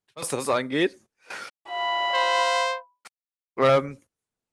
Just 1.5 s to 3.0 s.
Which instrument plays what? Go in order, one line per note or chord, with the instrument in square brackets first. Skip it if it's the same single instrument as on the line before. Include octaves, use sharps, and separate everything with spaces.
[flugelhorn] F5 [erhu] B5
[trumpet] C5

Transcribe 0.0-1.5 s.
was das angeht.